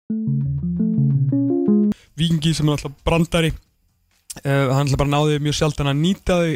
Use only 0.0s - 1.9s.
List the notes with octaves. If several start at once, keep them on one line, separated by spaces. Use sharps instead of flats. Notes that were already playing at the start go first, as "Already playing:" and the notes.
A3
C#3
D#2
F3
A3
C#3
B2
C#4
F4
G#3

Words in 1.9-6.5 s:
Vingi sem er alltaf brandari. Uh, hann ætla bara náði mjög sjaldan að nýta þau.